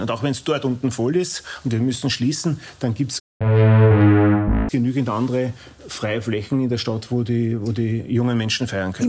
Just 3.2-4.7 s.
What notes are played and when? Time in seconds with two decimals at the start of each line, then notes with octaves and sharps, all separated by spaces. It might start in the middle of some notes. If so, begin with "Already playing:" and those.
3.41 A2
3.90 G#2
4.47 A1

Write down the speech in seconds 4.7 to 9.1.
genügend andere freie Flächen in der Stadt, wo die, wo die jungen Menschen feiern können.